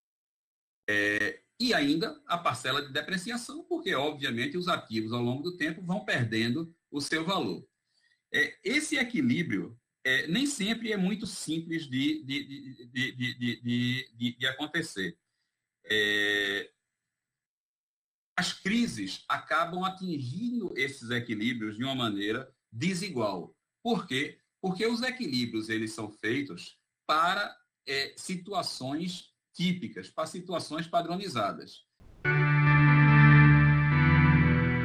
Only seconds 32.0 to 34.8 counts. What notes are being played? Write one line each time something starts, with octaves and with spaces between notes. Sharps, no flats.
D3 F#4
D2 D4
B3
D3 A3
D3
E2 B3
B2